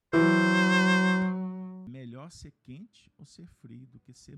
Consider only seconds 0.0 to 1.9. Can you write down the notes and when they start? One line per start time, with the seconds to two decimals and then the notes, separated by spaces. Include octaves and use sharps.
0.13 E3 F#3 C5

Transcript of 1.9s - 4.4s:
melhor ser quente ou ser frio do que ser